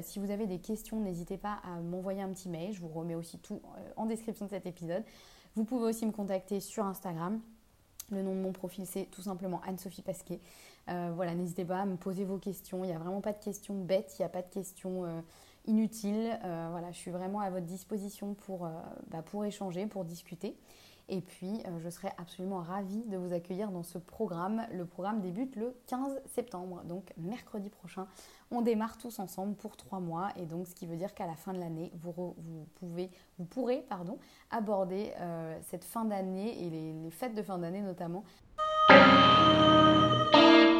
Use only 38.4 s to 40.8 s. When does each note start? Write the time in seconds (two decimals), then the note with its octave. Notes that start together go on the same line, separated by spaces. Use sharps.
38.59 D#5
38.89 F2 B2 G3 C4 C#4
39.40 D#4
40.34 A#3 D4 E4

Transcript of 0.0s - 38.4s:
Si vous avez des questions, n'hésitez pas à m'envoyer un petit mail. Je vous remets aussi tout euh, en description de cet épisode. Vous pouvez aussi me contacter sur Instagram. Le nom de mon profil, c'est tout simplement Anne-Sophie Pasquet. Euh, voilà, n'hésitez pas à me poser vos questions. Il n'y a vraiment pas de questions bêtes, il n'y a pas de questions, euh, inutile. voilà, je suis vraiment à votre disposition pour, bah, pour échanger, pour discuter. Et puis, euh, je serai absolument ravie de vous accueillir dans ce programme. Le programme débute le 15 septembre, donc mercredi prochain. On démarre tous ensemble pour trois mois. Et donc, ce qui veut dire qu'à la fin de l'année, vous, vous, vous pourrez pardon, aborder euh, cette fin d'année et les, les fêtes de fin d'année notamment